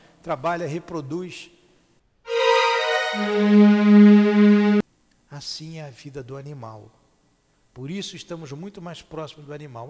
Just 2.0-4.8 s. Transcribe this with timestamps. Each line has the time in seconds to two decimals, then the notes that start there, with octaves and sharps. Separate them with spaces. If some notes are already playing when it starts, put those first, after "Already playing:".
2.23 A#4 C5 A#5 B5 D#6
2.69 D#5 F#5 A#6
3.12 G#3